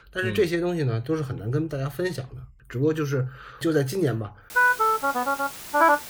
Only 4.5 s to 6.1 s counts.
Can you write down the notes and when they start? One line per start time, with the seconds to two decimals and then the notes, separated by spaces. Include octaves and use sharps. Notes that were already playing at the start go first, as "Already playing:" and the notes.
4.55 B4
4.79 A4
5.02 C#4
5.14 B3
5.26 C#4
5.38 C#4
5.73 D4
5.80 E4
5.88 D4